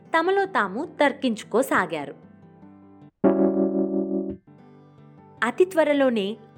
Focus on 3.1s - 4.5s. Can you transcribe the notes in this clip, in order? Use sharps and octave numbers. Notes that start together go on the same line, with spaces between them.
G3 C#4 E4 F#4 D5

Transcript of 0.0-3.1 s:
తమలో తాము తర్కించుకోసాగారు.